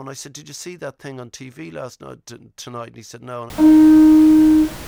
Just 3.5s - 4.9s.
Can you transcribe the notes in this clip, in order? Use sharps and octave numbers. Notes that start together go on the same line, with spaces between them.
D#4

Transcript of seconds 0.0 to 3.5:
And I said, Did you see that thing on TV last night, t- tonight? And he said, No. And